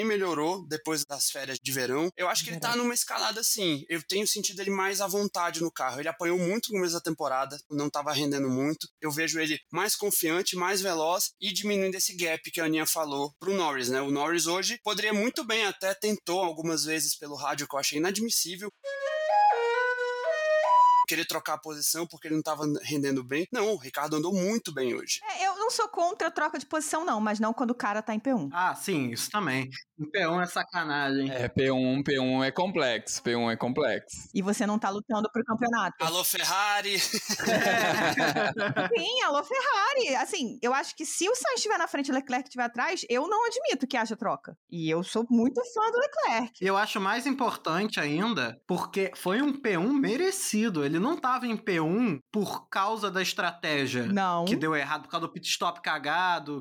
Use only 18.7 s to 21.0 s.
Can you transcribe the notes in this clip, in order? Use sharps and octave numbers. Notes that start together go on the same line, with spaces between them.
C#5
C#5
D#5
G#5
A#4
B4
B4
E5
D#5
B5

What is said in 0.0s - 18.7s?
melhorou depois das férias de verão. Eu acho que ele tá numa escalada assim. Eu tenho sentido ele mais à vontade no carro. Ele apanhou muito no começo da temporada, não tava rendendo muito. Eu vejo ele mais confiante, mais veloz e diminuindo esse gap que a Aninha falou pro Norris, né? O Norris hoje poderia muito bem até tentou algumas vezes pelo rádio que eu achei inadmissível